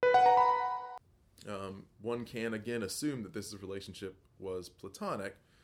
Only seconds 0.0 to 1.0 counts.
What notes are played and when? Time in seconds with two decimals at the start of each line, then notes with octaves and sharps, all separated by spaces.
0.03 B4
0.14 F#5
0.26 A#5
0.37 B5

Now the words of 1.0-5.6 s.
um, one can again assume that this relationship was platonic,